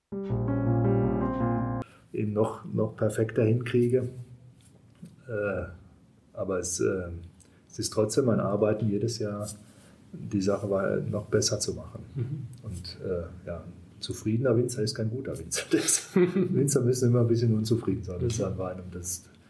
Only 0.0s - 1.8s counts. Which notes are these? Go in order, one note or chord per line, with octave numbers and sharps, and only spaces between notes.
G3
A#1
C#4
A#2
G3
A#1
C4
A#2
A#2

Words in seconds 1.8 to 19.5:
eben noch, noch perfekter hinkriege. Äh, aber es, äh, es ist trotzdem mein Arbeiten jedes Jahr, die Sache noch besser zu machen. Und äh, ja, ein zufriedener Winzer ist kein guter Winzer. Das, Winzer müssen immer ein bisschen unzufrieden sein mit seinem Wein, um das